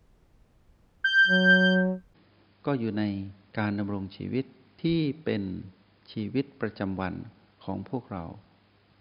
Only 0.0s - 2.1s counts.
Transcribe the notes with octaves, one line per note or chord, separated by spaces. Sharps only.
G6
F#3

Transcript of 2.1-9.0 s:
ก็อยู่ในการดำรงชีวิตที่เป็นชีวิตประจำวันของพวกเรา